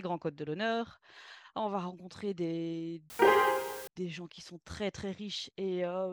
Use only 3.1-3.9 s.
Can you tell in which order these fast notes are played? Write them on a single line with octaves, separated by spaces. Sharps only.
A#4 G4 C5 G#4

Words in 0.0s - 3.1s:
grand code de l'honneur. On va rencontrer des,